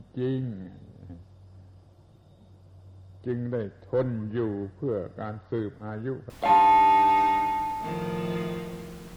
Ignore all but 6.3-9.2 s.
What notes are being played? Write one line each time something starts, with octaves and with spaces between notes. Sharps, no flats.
G2 D#4 F5 A5
A2 D#3 F3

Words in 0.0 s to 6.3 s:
ริง ๆจึงได้ทนอยู่เพื่อการสืบอายุ